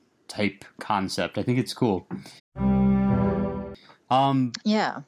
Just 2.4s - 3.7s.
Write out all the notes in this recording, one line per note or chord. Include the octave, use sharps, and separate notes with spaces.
C2 C3 G3
E2 B2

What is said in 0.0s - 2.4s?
type concept. I think it's cool.